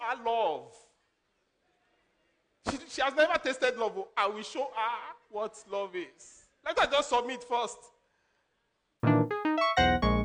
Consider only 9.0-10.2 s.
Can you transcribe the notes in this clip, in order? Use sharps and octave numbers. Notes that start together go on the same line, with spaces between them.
A#2 D#3 E3 D4
G#4
D#4
E5 C#6
B1 E2 C5 F#5 A#6
A#1 G#3 C#6